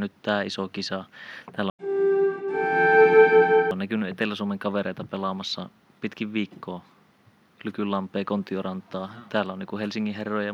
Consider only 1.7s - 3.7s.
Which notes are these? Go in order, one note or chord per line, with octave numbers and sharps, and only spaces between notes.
G4
A4 G5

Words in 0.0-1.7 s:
nyt tämä iso kisa. Täällä